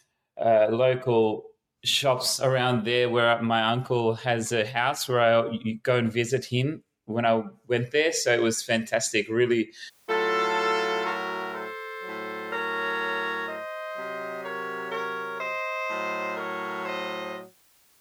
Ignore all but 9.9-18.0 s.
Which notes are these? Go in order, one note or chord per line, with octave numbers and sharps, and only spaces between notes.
A2 F#3 F4 A4
F#4 A#4
A4 C5
A2 F#3
A#4 C#5
C5 D#5
C3 F#3
A#4 C#5
A#4 C#5
C5 D#5
A2 F#3
A#4 C#5
C5 D#5